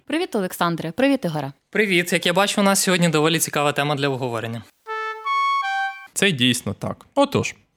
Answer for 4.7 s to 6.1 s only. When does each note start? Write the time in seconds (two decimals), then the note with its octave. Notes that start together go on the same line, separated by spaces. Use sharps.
4.88 A4
5.26 C#6
5.63 G5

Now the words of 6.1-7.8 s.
Це дійсно так. Отож,